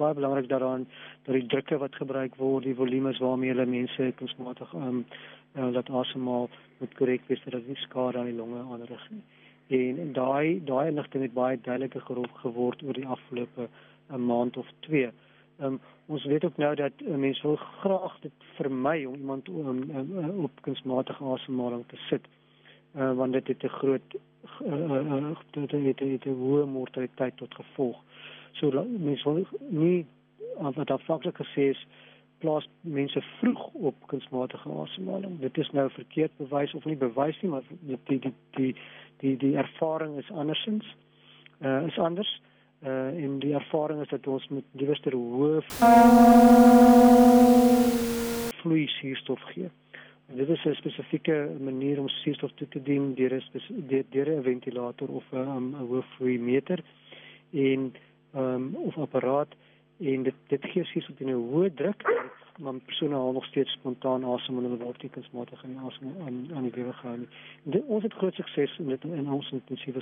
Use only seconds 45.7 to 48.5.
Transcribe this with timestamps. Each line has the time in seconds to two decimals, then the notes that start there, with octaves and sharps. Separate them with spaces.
45.82 A#3 B3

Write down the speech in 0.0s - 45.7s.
baie belangrik daaraan dat die drukke wat gebruik word, die volumes waarmee hulle mense kunsmatig ehm um, uh, laat asemhaal moet korrek wees sodat dit skade aan die longe aanrig nie. En, en daai daai inligting het baie duideliker geword oor die afgelope 'n maand of 2. Ehm um, ons weet ook nou dat uh, mense wil graag dit vermy om iemand um, um, op kunsmatige asemhaling te sit. Uh, want dit het 'n groot uh, uh, dit het, het 'n hoë mortaliteit tot gevolg. So mense wil nie wat afhanklik gesê is plaas mense vroeg op kunsmatige asemhaling. Dit is nou verkeerd bewys of nie bewys nie, maar die die die die die, die ervaring is andersins. Uh is anders. Uh en die ervaring is dat ons met diewerste hoë